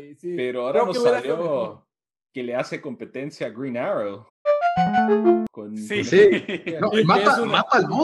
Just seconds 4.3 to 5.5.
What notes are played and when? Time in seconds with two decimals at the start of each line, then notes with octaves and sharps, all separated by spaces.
4.45 D5
4.61 F5
4.76 F3 F#5
4.87 G#3
4.93 F#5
4.97 A3
5.08 G#4
5.24 F4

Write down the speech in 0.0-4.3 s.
Y sí. Pero ahora nos salió que le hace competencia a Green Arrow.